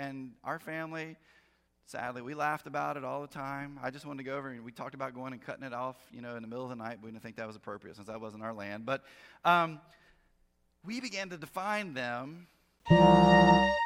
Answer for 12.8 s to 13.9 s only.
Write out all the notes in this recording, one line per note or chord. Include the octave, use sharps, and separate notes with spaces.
C2 E3 F3 D5 A#5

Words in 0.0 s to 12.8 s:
And our family, sadly, we laughed about it all the time. I just wanted to go over and we talked about going and cutting it off, you know, in the middle of the night. We didn't think that was appropriate since that wasn't our land. But um, we began to define them